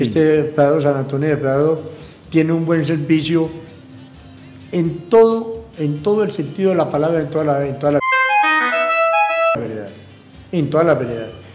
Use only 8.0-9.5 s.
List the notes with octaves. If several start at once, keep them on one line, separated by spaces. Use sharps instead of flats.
C6
C5
G#5
D#4
B3
E5
E5
G#5
E5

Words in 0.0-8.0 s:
Este Prado, San Antonio de Prado, tiene un buen servicio en todo, en todo el sentido de la palabra, en toda la, en toda la